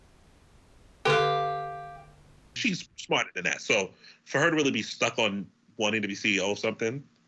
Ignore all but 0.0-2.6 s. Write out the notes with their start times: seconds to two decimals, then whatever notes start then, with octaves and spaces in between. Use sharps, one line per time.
1.05 D3 G4 A4 F5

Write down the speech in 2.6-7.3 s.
she's smarter than that. So for her to really be stuck on wanting to be CEO of something